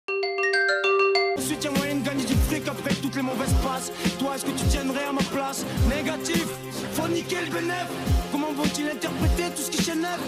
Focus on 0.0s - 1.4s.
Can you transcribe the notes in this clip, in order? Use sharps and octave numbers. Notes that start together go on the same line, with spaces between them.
G4
F5
G4
A#6
F5 G6
D5 F6
G4 D6
G4
F5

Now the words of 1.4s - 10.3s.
Ensuite, y'a moyen de gagner du fric après toutes les mauvaises passes. Toi, est-ce que tu tiendrais à ma place? Négatif, faut niquer le bénéf. Comment vont-ils interpréter tout ce qui chaîne